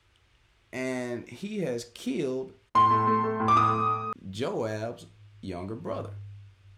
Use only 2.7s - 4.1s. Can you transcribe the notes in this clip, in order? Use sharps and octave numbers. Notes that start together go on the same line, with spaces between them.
A2 C6
A3
A3
A3
A2
D6
A3 D#6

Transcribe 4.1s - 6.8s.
Joab's younger brother.